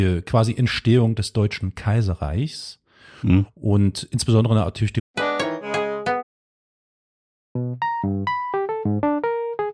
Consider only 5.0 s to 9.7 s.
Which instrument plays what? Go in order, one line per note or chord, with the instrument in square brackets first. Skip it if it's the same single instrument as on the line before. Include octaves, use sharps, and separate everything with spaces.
[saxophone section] G#3 B3 D4 [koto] B4
[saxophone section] D#3 E3 [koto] C#5
[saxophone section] C#3 G#3
[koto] G#4
B3
[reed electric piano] B2
A#5
G2
B5
G4
A4
G#2
D4
A#4
G#4